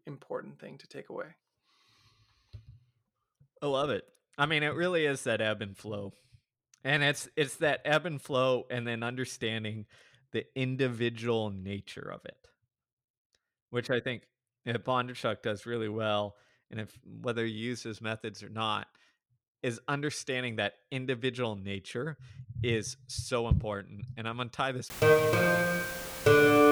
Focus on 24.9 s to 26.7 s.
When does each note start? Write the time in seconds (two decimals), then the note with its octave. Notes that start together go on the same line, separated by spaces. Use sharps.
25.02 D#3
25.33 F3
26.26 D3